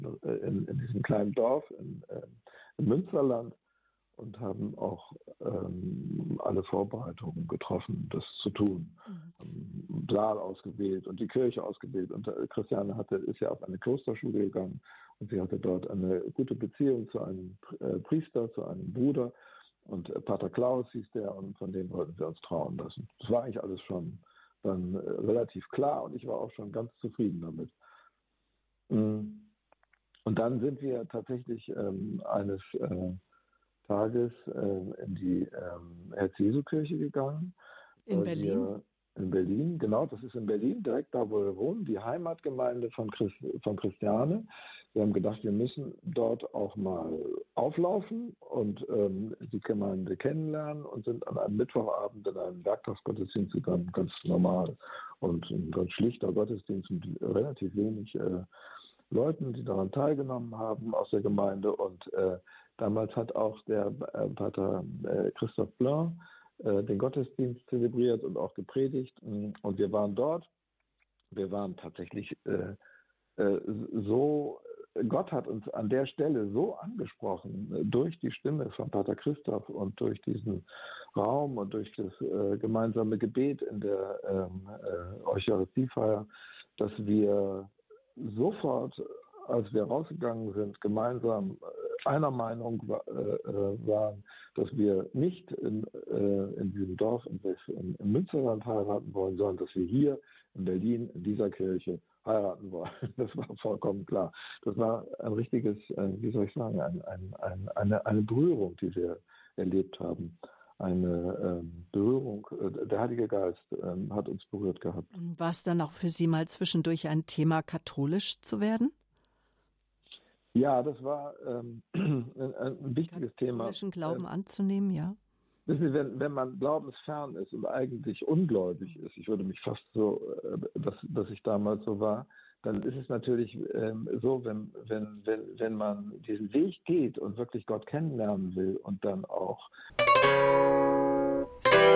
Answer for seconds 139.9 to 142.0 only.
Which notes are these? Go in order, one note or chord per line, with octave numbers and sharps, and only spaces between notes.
D5
C#5
C5
C#3 F3 C#4 B4
C5
E3 G3 C4 B4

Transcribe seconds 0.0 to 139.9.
in, in, diesem kleinen Dorf in, äh, im Münsterland und haben auch ähm, alle Vorbereitungen getroffen, das zu tun. Mhm. Saal ausgewählt und die Kirche ausgewählt. Und äh, Christiane hatte, ist ja auf eine Klosterschule gegangen und sie hatte dort eine gute Beziehung zu einem äh, Priester, zu einem Bruder. Und äh, Pater Klaus hieß der und von dem wollten wir uns trauen lassen. Das war eigentlich alles schon dann äh, relativ klar und ich war auch schon ganz zufrieden damit. Mhm. Und dann sind wir tatsächlich ähm, eines äh, Tages äh, in die ähm, Herz-Jesu-Kirche gegangen. In Berlin? In Berlin, genau, das ist in Berlin, direkt da, wo wir wohnen, die Heimatgemeinde von, Christ, von Christiane. Wir haben gedacht, wir müssen dort auch mal auflaufen und ähm, die Gemeinde kennenlernen und sind an einem Mittwochabend in einem Werktagsgottesdienst gegangen, ganz normal und ein ganz schlichter Gottesdienst mit relativ wenig äh, Leuten, die daran teilgenommen haben aus der Gemeinde und äh, Damals hat auch der äh, Pater äh, Christoph Blanc äh, den Gottesdienst zelebriert und auch gepredigt. Und wir waren dort. Wir waren tatsächlich äh, äh, so, Gott hat uns an der Stelle so angesprochen, äh, durch die Stimme von Pater Christoph und durch diesen Raum und durch das gemeinsame Gebet in der ähm, Eucharistiefeier, dass wir sofort als wir rausgegangen sind, gemeinsam einer Meinung äh, äh, waren, dass wir nicht in, äh, in diesem Dorf in, in, im Münsterland heiraten wollen, sondern dass wir hier in Berlin in dieser Kirche heiraten wollen. Das war vollkommen klar. Das war ein richtiges, wie soll ich sagen, ein, ein, ein, eine, eine Berührung, die wir erlebt haben eine ähm, Berührung. Der Heilige Geist ähm, hat uns berührt gehabt. War es dann auch für Sie mal zwischendurch ein Thema, katholisch zu werden? Ja, das war ähm, ein, ein, wichtiges Thema. Katholischen Glauben ähm, anzunehmen, ja. Sie, wenn, wenn man glaubensfern ist und eigentlich ungläubig ist, ich würde mich fast so, äh, dass, dass ich damals so war, dann ist es natürlich ähm, so, wenn, wenn, wenn, wenn man diesen Weg geht und wirklich Gott kennenlernen will und dann auch